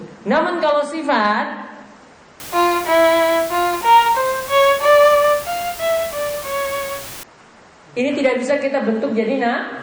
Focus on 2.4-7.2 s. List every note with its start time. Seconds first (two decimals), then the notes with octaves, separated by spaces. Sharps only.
2.54 F4
2.87 E4
3.51 F4
3.84 A#4
4.16 C5
4.49 C#5
4.81 D5
5.46 F5
5.80 E5
6.12 D5
6.44 C#5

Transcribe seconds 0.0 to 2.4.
Namun kalau sifat